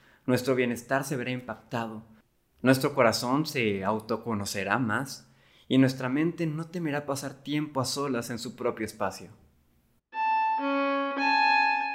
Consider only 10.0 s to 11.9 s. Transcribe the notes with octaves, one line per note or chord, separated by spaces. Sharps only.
A5
C#4
G#5 A5